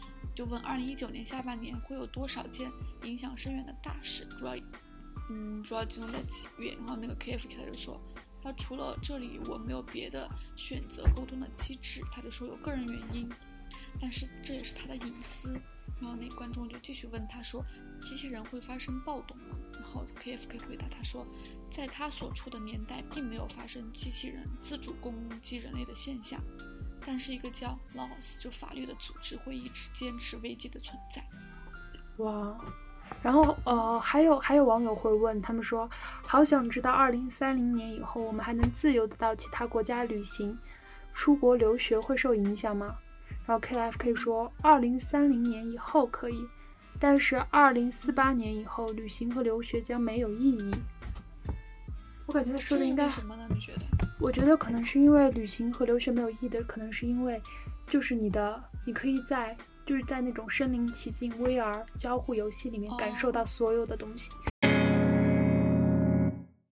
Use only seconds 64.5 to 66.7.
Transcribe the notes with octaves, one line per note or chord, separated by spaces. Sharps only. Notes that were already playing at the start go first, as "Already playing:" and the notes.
F2 B2 G#3 C#4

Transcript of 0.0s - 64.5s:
就问二零一九年下半年会有多少件影响深远的大事？主要，嗯，主要集中在几月？然后那个 KFK 他就说，他除了这里我没有别的选择沟通的机制，他就说有个人原因，但是这也是他的隐私。然后那观众就继续问他说，机器人会发生暴动吗？然后 KFK 回答他说。在他所处的年代，并没有发生机器人自主攻击人类的现象，但是一个叫 Laws 就法律的组织会一直坚持危机的存在。哇，然后呃，还有还有网友会问，他们说，好想知道二零三零年以后，我们还能自由的到其他国家旅行、出国留学会受影响吗？然后 KFK 说，二零三零年以后可以，但是二零四八年以后，旅行和留学将没有意义。我感觉他说的应该什么呢？你觉得？我觉得可能是因为旅行和留学没有意义的，可能是因为，就是你的，你可以在 就是在那种身临其境 VR 交互游戏里面感受到所有的东西，